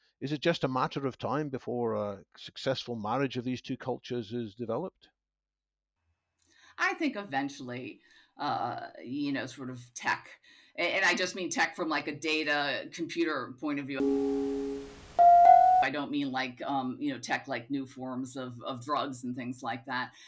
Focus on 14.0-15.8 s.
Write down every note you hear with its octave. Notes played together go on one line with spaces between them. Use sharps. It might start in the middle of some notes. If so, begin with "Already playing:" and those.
Already playing: C#4 G#4
F5
F#5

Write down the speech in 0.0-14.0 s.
Is it just a matter of time before a successful marriage of these two cultures is developed? I think eventually, uh, you know, sort of tech and I just mean tech from like a data computer point of view.